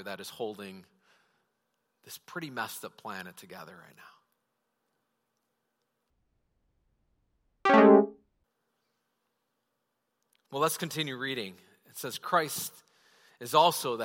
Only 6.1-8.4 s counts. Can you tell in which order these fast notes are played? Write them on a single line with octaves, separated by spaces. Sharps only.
G4 C#4 A3 G#3